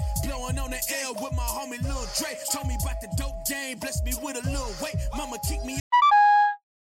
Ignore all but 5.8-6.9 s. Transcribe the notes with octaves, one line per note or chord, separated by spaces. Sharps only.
B5
D6
G#5